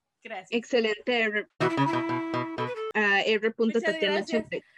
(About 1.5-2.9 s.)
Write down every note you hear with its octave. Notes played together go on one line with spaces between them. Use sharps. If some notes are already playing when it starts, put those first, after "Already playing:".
B2 E3 F#4
E4
C#3 C#4
E4
B2
B2
B2
B2 A4
B4
A4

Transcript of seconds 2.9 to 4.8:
ah, R. Muchas Tatiana gracias. 83.